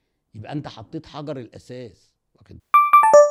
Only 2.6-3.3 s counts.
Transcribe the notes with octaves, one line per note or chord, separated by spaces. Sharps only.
D6
D6
A5
D5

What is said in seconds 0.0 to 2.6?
يبقى أنت حطيت حجر الأساس واخد